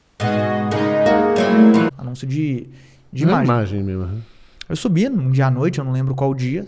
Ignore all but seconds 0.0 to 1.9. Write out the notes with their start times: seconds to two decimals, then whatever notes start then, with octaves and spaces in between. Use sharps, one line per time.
0.20 G#2 B2 F#4 G#4 D#5
0.71 C#3 G#3 A#3 D#4
1.06 A#3 F#4 G#4 A#4
1.36 F#3 G3 A3 C4 E4
1.74 E3 F3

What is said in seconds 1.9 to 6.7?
Anúncio de, de é imagem. imagem mesmo. Eu subi um dia à noite, eu não lembro qual dia.